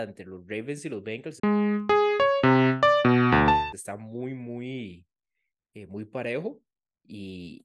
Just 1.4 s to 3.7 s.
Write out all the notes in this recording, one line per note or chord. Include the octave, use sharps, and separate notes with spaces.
G#3
G#4
C#5
C3
D5
B2
D2
A5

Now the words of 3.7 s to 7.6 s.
está muy, muy, eh, muy parejo. Y,